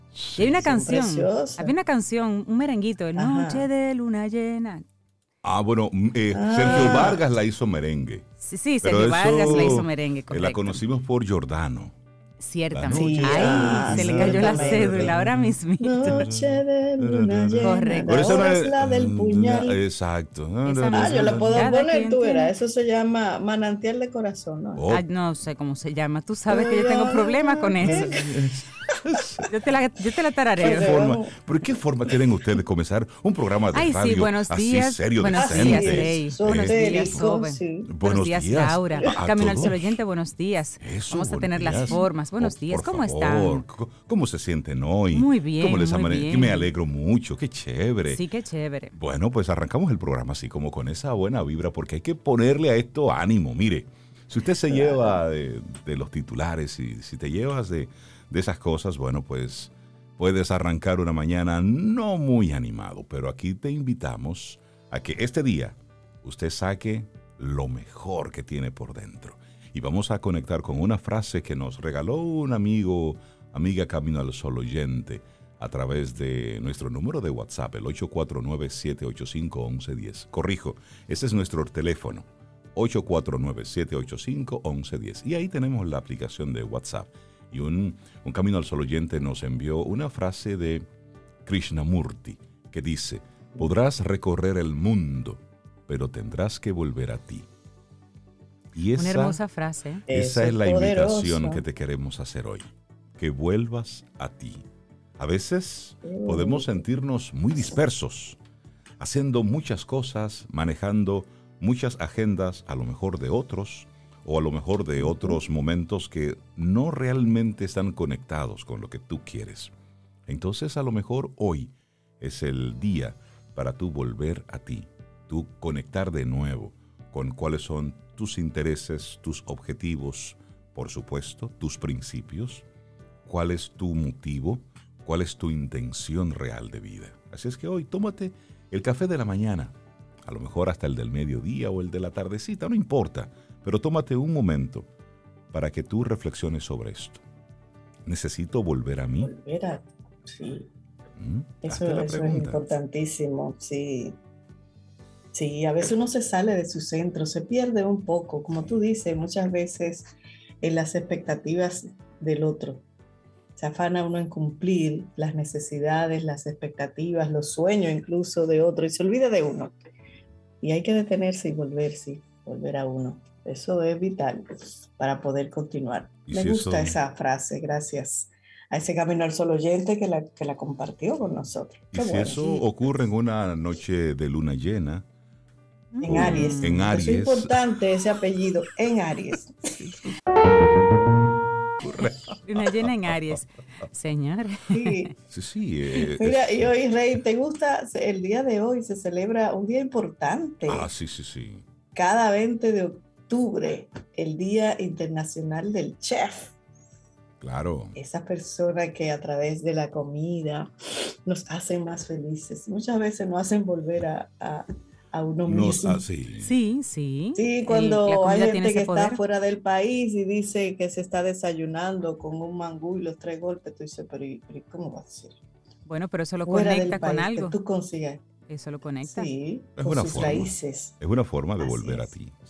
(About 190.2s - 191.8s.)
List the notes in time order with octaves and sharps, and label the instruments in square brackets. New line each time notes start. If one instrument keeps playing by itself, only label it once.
[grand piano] F#4
A4
[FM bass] F#2 [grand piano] A#4
[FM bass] F2
F#2
A2
A#2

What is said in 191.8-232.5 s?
luna llena en Aries. Señor. Sí, sí. Eh, Mira, y hoy, Rey, ¿te gusta? El día de hoy se celebra un día importante. Ah, sí, sí, sí. Cada 20 de octubre el Día Internacional del Chef. Claro. Esa persona que a través de la comida nos hace más felices. Muchas veces nos hacen volver a, a, uno mismo. sí. sí, sí. Sí, cuando hay gente que está fuera del país y dice que se está desayunando con un mangú y los tres golpes, tú dices, pero, ¿cómo va a ser? Bueno, pero eso lo conecta con algo. Que tú consigas eso lo conecta. Sí, es una sus forma, raíces. Es una forma de volver a ti.